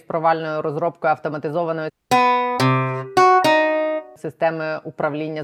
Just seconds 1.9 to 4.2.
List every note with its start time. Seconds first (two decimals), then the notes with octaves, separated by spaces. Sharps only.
2.11 B3
2.60 C3
3.17 F#4
3.44 D#4